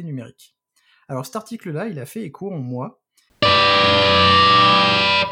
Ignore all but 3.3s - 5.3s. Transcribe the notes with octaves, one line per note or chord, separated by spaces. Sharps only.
B4 D5